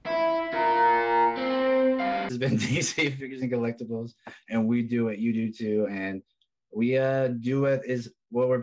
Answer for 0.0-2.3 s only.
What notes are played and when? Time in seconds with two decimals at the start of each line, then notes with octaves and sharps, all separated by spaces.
0.06 E4
0.53 F4 A#4
1.37 C4
2.00 G3 F5